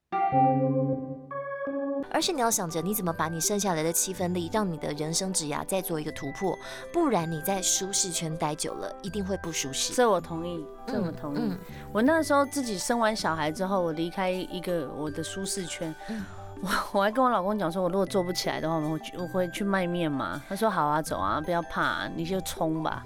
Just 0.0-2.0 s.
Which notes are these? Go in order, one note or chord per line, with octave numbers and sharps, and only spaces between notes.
G4 F5
C#3 C4
C#5
C#4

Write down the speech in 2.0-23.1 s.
而是你要想着你怎么把你剩下来的七分力，让你的人生职涯再做一个突破。不然你在舒适圈待久了，一定会不舒适。这我同意，这我同意。嗯嗯、我那时候自己生完小孩之后，我离开一个我的舒适圈。嗯我我还跟我老公讲说，我如果做不起来的话，我会去我会去卖面嘛。他说好啊，走啊，不要怕，你就冲吧。